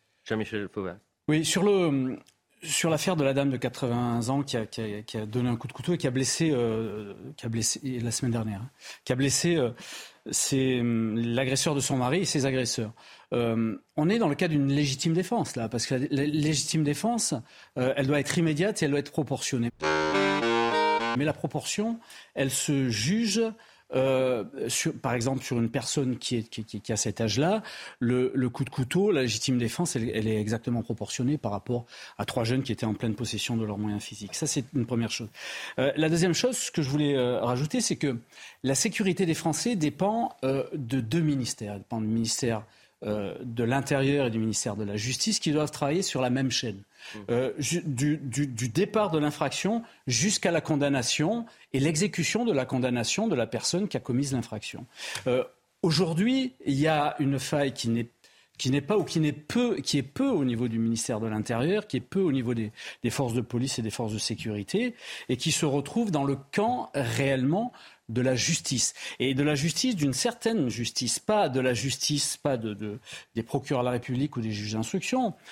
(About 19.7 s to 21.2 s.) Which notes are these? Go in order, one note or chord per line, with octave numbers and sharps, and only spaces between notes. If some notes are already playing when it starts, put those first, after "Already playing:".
D#2
D3 G3
A#2
G#3 D#4 A#4
A#2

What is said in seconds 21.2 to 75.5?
Mais la proportion, elle se juge. Euh, par exemple, sur une personne qui, est, a cet âge-là, le, le coup de couteau, la légitime défense, elle, est exactement proportionnée par rapport à trois jeunes qui étaient en pleine possession de leurs moyens physiques. Ça, c'est une première chose. Euh, la deuxième chose que je voulais euh, rajouter, c'est que la sécurité des Français dépend de deux ministères. Elle dépend du ministère de l'Intérieur et du ministère de la Justice qui doivent travailler sur la même chaîne. Euh, ju- du, départ de l'infraction jusqu'à la condamnation et l'exécution de la condamnation de la personne qui a commis l'infraction. Euh, Aujourd'hui, il y a une faille qui n'est pas ou qui peu, qui est peu au niveau du ministère de l'Intérieur, qui est peu au niveau des forces de police et des forces de sécurité, et qui se retrouve dans le camp réellement de la justice et de la justice d'une certaine justice, pas de la justice, pas de, de- des procureurs de la République ou des juges d'instruction,